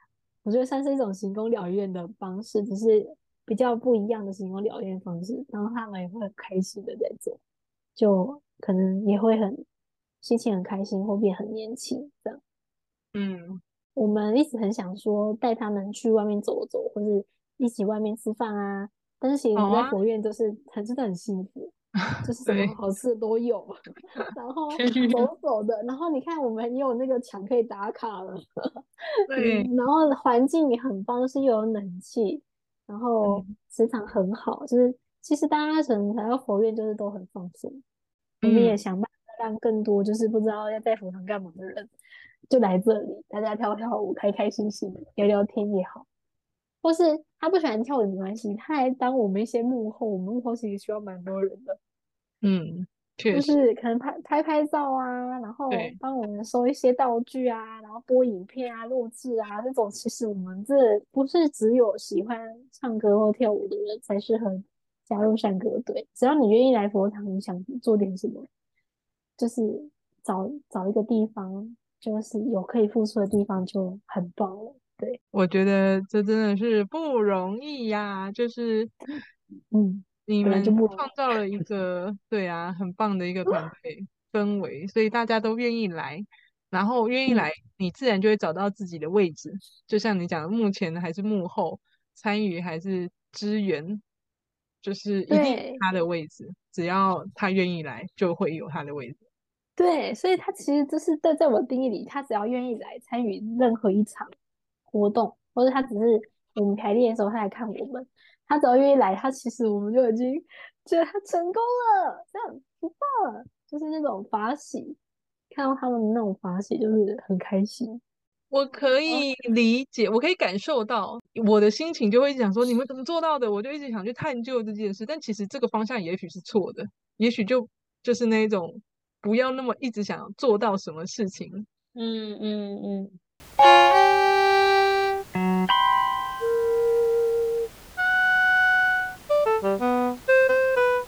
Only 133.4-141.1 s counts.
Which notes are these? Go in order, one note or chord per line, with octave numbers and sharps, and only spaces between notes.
F4 C#5 G#5
G4
F#3
G5 B5 C6
A#4
F#5
D5
A4
G3
B3
C5
C5
B4